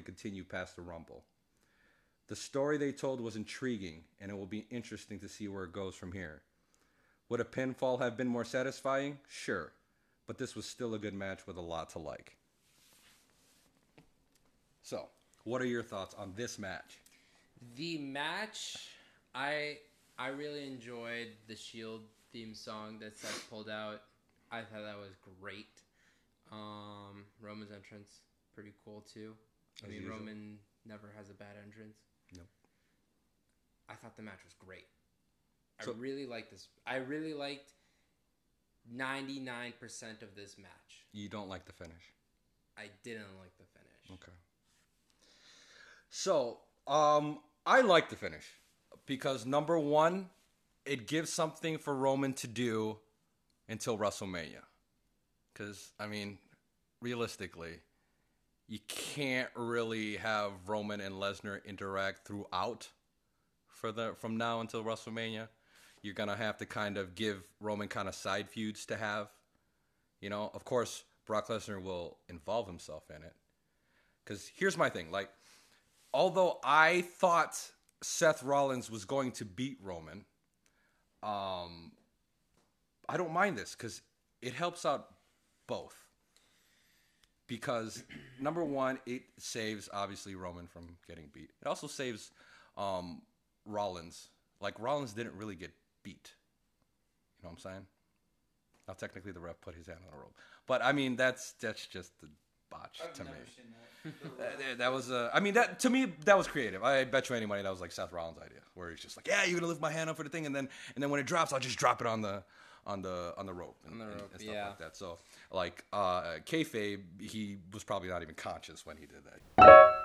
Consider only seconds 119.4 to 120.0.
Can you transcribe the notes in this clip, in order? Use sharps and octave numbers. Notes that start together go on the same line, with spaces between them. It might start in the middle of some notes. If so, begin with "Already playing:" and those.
C#5 D#5 F#5 E6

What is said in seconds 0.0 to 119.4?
to continue past the Rumble. The story they told was intriguing, and it will be interesting to see where it goes from here. Would a pinfall have been more satisfying? Sure, but this was still a good match with a lot to like. So, what are your thoughts on this match? The match, I I really enjoyed the Shield theme song that Seth pulled out. I thought that was great. Um, Roman's entrance, pretty cool too. I As mean, usual. Roman never has a bad entrance. Nope. I thought the match was great. I really liked this. I really liked ninety nine percent of this match. You don't like the finish. I didn't like the finish. Okay. So, um, I like the finish because number one, it gives something for Roman to do until WrestleMania. Because I mean, realistically, you can't really have Roman and Lesnar interact throughout for the from now until WrestleMania. You're gonna have to kind of give Roman kind of side feuds to have. You know, of course, Brock Lesnar will involve himself in it. Because here's my thing: like, although I thought Seth Rollins was going to beat Roman, um, I don't mind this because it helps out both. Because number one, it saves obviously Roman from getting beat. It also saves um, Rollins. Like Rollins didn't really get beat. You know what I'm saying? Now technically the ref put his hand on the rope, but I mean that's that's just the botch I've to me. that. That- that was uh, I mean that to me that was creative. I bet you any money that was like Seth Rollins' idea, where he's just like, yeah, you're gonna lift my hand up for the thing, and then and then when it drops, I'll just drop it on the on the on the rope and, the and- and stuff yeah. like that. So like uh, kayfabe, he was probably not even conscious when he did that.